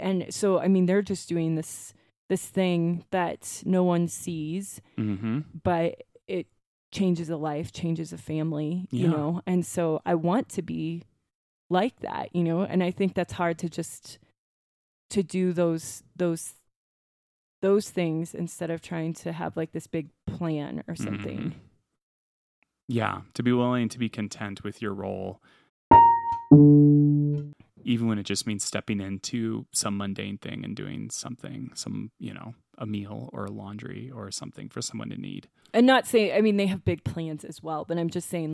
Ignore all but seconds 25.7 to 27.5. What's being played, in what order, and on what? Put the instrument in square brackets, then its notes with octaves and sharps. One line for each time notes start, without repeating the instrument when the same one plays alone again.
[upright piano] A#5
D3